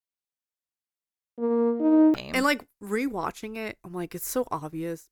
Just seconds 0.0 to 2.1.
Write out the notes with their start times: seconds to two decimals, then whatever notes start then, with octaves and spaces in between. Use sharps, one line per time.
1.39 A#3
1.80 D#4